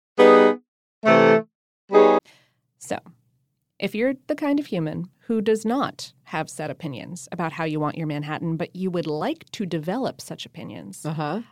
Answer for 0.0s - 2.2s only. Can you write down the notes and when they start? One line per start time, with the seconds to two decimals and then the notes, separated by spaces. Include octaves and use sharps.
0.17 G3 B3 D#4 G#4 B4
1.05 C3 E3 A3
1.92 G3 B3 D#4 G#4 C#5